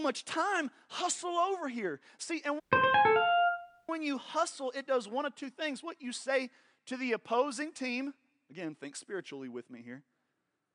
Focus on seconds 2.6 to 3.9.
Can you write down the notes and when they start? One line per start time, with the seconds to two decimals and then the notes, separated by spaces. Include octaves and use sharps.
2.73 C5
2.83 C5
2.94 G#5
3.05 A4
3.16 F5